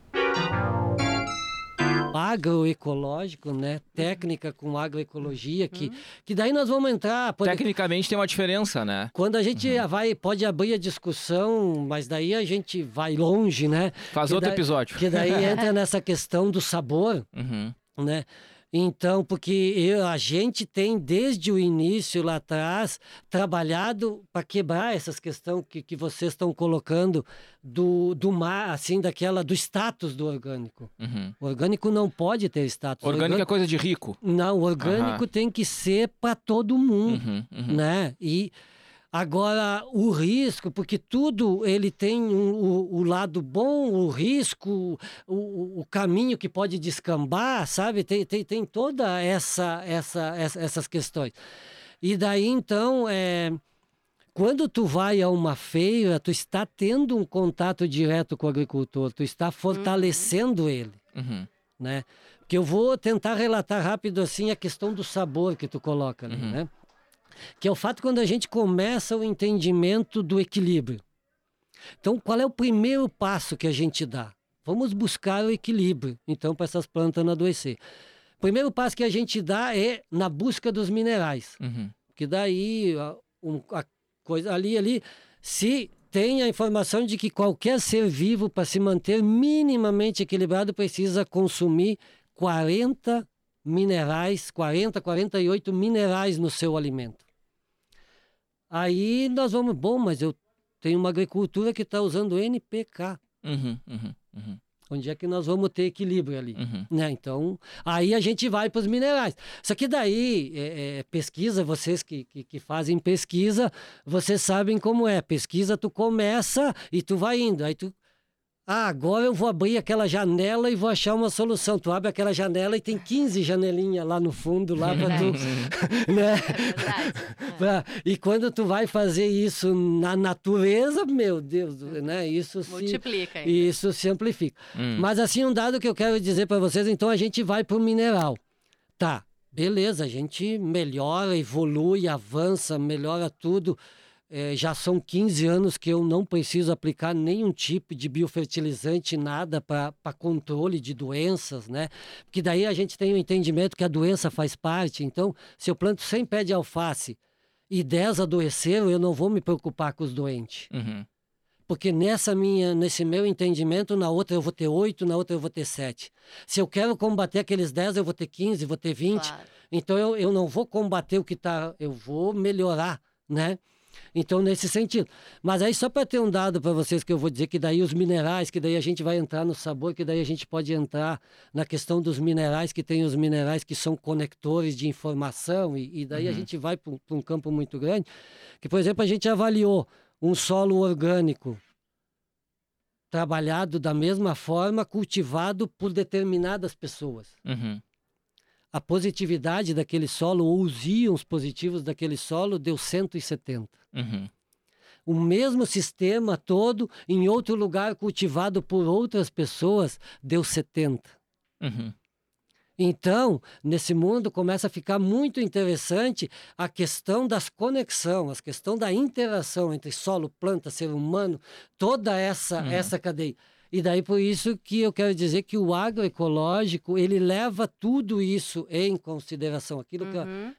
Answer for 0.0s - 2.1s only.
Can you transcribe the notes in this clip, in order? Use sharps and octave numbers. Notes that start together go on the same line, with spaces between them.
C#4 F#4 G4 A#4 B4
D#3 F3 B4 A#5
G2 A#2 F3
G1 A2 C#4 F5 F6 D7
E6 C7
D3 B3 E4 F4 G6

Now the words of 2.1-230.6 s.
agroecológico, né? Técnica com agroecologia, que, Uhum. que daí nós vamos entrar. pode- Tecnicamente tem uma diferença, né? Quando a gente vai, pode abrir a discussão, mas daí a gente vai longe, né? Faz Que outro daí- episódio. Que daí entra nessa questão do sabor, Uhum. né? Então, porque eu- a gente tem desde o início lá atrás trabalhado para quebrar essas questões que, que vocês estão colocando do, do mar, assim, daquela do status do orgânico. Uhum. O orgânico não pode ter status. O Orgânico é orgânico- coisa de rico. Não, o orgânico Aham. tem que ser para todo mundo Uhum, uhum. né? E agora o risco, porque tudo ele tem um- o, o lado bom, o risco, o, o- caminho que pode descambar, sabe? Tem, tem, tem toda essa, essa, essa- essas questões. E daí então é quando tu vai a uma feira, tu está tendo um contato direto com o agricultor, tu está fortalecendo ele Uhum. né? Porque eu vou tentar relatar rápido assim a questão do sabor que tu coloca ali, Uhum. né? Que é o fato quando a gente começa o entendimento do equilíbrio. Então, qual é o primeiro passo que a gente dá? Vamos buscar o equilíbrio, então, para essas plantas não adoecer. O primeiro passo que a gente dá é na busca dos minerais. Uhum. Que daí a, um- a coisa ali ali se tem a informação de que qualquer ser vivo para se manter minimamente equilibrado precisa consumir 40 minerais, 40, 48 minerais no seu alimento. Aí nós vamos, bom, mas eu tenho uma agricultura que está usando NPK. Uhum. Uhum. Uhum. Onde é que nós vamos ter equilíbrio ali? Uhum. né? Então, aí a gente vai para os minerais. Só que daí, é, é, pesquisa, vocês que, que, que fazem pesquisa, vocês sabem como é. Pesquisa, tu começa e tu vai indo. Aí tu. Ah, agora eu vou abrir aquela janela e vou achar uma solução. Tu abre aquela janela e tem 15 janelinhas lá no fundo, lá para tu. né? É. Pra- E quando tu vai fazer isso na natureza, meu Deus, né? Isso se, Multiplica ainda. isso se amplifica. Hum. Mas assim, um dado que eu quero dizer para vocês, então a gente vai para o mineral. Tá, beleza, a gente melhora, evolui, avança, melhora tudo. É, já são 15 anos que eu não preciso aplicar nenhum tipo de biofertilizante, nada para controle de doenças, né? Porque daí a gente tem o entendimento que a doença faz parte. Então, se eu planto 100 pés de alface e 10 adoeceram, eu não vou me preocupar com os doentes. Uhum. Porque nessa minha, nesse meu entendimento, na outra eu vou ter oito, na outra eu vou ter sete. Se eu quero combater aqueles dez, eu vou ter 15, vou ter 20. Claro. Então eu, eu não vou combater o que está, eu vou melhorar, né? Então, nesse sentido. Mas aí, só para ter um dado para vocês que eu vou dizer que daí os minerais, que daí a gente vai entrar no sabor, que daí a gente pode entrar na questão dos minerais, que tem os minerais que são conectores de informação, e, e daí a gente vai para um campo muito grande. Que, por exemplo, a gente avaliou um solo orgânico trabalhado da mesma forma, cultivado por determinadas pessoas. Uhum. A positividade daquele solo, ou os íons positivos daquele solo, deu 170. Uhum. O mesmo sistema todo, em outro lugar cultivado por outras pessoas, deu 70. Uhum. Então, nesse mundo começa a ficar muito interessante a questão das conexões, a questão da interação entre solo, planta, ser humano, toda essa, Uhum. essa cadeia. E daí por isso que eu quero dizer que o agroecológico, ele leva tudo isso em consideração. Aquilo que Uhum.